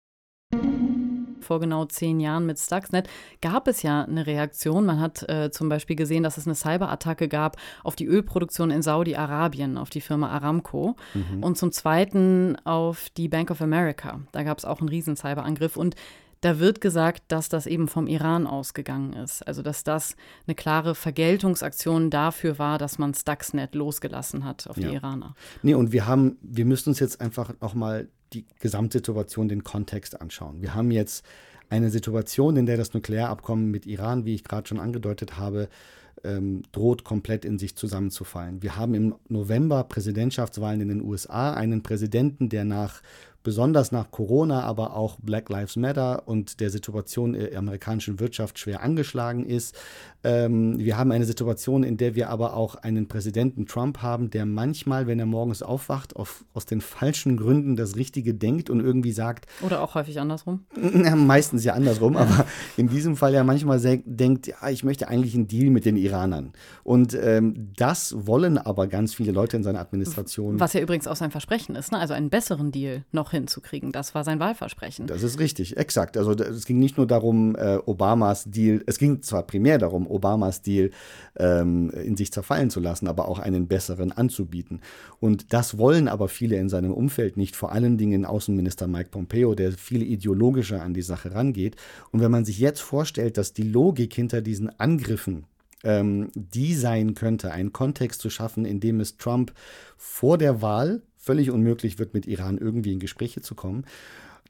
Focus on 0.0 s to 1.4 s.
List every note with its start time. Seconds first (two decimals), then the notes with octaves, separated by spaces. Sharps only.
0.53 A#3
0.63 C#4
0.74 B3